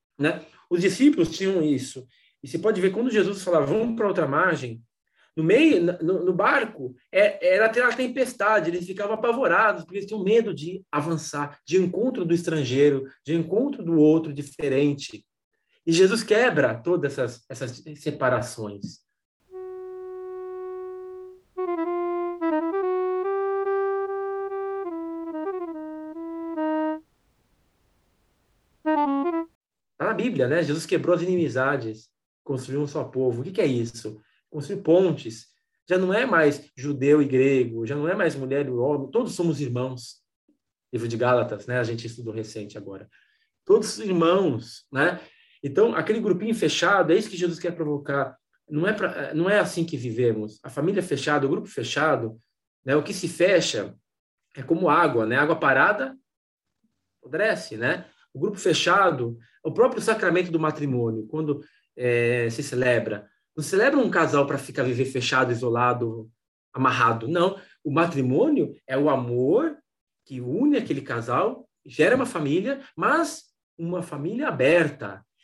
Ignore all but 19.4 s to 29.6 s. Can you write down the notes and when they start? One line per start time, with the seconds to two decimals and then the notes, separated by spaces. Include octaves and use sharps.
19.50 F#4
21.58 F#4
21.67 F4
21.77 E4
21.85 F4
22.41 E4
22.51 D#4
22.61 E4
22.72 G4
22.83 F#4
23.24 G4
23.65 G4
24.07 G4
24.49 G4
24.85 F4
24.91 E4
25.25 E4
25.32 D#4
25.45 G4
25.52 F#4
25.60 F4
25.66 E4
25.73 D#4
26.15 E4
26.56 D#4
28.86 D#4
28.96 D4
29.06 C#4
29.24 F4
29.32 E4